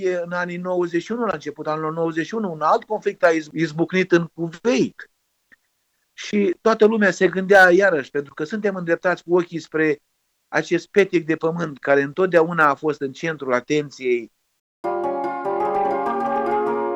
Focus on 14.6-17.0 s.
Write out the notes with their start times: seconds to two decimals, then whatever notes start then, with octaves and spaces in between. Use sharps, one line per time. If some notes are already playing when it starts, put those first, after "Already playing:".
14.84 G3 F4
15.04 C#4
15.24 F4
15.45 G3 G4
15.60 G3 G#4
15.75 G4
15.85 C#4
15.90 F4
16.06 A#3 G4
16.20 G4
16.26 C#4
16.36 G#4
16.46 F4 G#4
16.66 A#3 A#4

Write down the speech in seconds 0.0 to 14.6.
în anii 91, la început anului 91, un alt conflict a izbucnit în Kuwait. Și toată lumea se gândea iarăși, pentru că suntem îndreptați cu ochii spre acest petic de pământ care întotdeauna a fost în centrul atenției